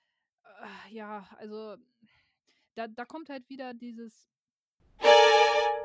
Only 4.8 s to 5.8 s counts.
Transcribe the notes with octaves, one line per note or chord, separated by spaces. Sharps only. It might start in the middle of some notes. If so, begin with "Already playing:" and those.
A4 A#4 D5 G#5